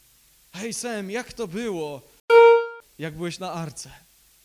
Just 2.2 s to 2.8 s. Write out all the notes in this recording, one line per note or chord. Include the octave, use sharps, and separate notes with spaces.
A#4